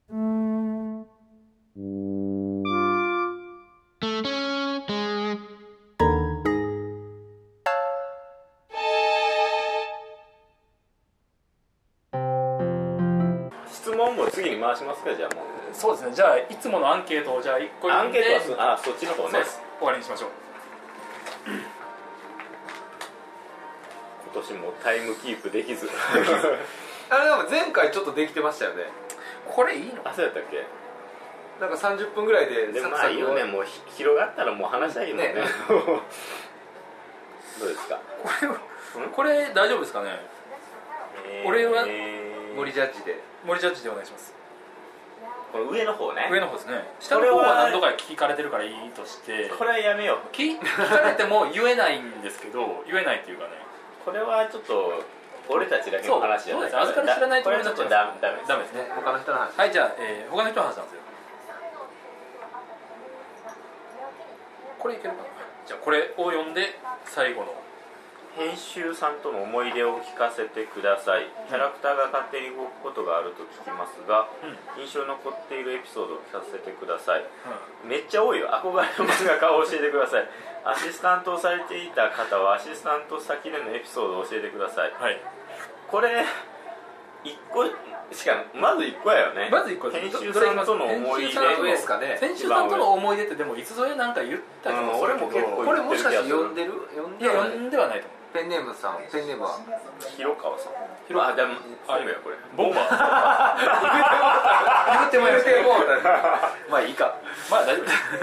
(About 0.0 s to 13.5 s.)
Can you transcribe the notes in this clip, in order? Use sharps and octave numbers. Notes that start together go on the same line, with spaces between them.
A3
G2
F4 D6
A3
C#4
G#3
D#2 D3 D#3 A#5 B5 G#6
G#2 G#4 A#6
C#5 F5 A5 E6 F#6
A4 D#5 G#5 A5
C3
F2
F3
E4